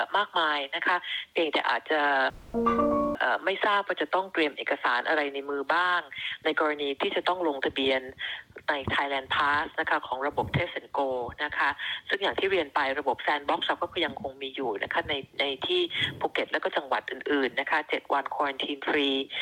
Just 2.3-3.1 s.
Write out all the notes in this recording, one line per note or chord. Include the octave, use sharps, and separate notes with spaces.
A#3
D6
D4 D6
C#6